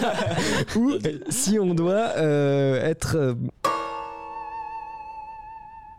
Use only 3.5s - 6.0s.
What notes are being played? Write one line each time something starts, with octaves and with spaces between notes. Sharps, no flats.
E3 A#4 C#5 A5 D6